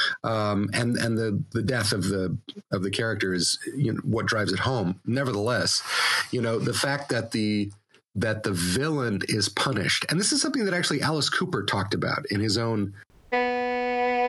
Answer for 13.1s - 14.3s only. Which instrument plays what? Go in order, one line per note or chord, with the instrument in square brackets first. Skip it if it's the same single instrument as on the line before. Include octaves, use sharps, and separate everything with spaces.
[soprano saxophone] B3